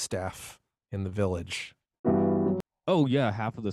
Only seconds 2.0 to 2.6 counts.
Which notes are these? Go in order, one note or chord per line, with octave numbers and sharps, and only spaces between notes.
G2 E3 G3 B3 F#4
F#3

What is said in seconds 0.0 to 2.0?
staff in the village.